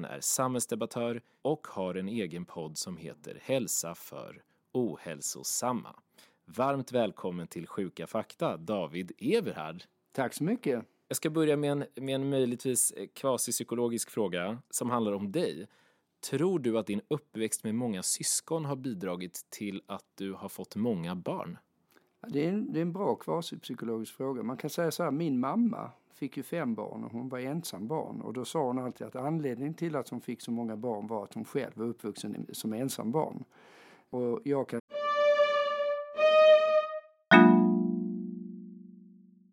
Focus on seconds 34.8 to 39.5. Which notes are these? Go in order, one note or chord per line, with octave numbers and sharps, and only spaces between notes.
D5
D#5
F#3 G#3 A#3 D4 F4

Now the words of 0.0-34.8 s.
är samhällsdebattör och har en egen podd som heter Hälsa för ohälsosamma. Varmt välkommen till Sjuka fakta, David Everhard. Tack så mycket. Jag ska börja med en, med en möjligtvis kvasipsykologisk fråga som handlar om dig. Tror du att din uppväxt med många syskon har bidragit till att du har fått många barn? Det är en, det är en bra kvasipsykologisk fråga. Man kan säga så här, min mamma fick ju fem barn och hon var ensam barn. Och då sa hon alltid att anledningen till att hon fick så många barn var att hon själv var uppvuxen som ensam barn. Och jag kan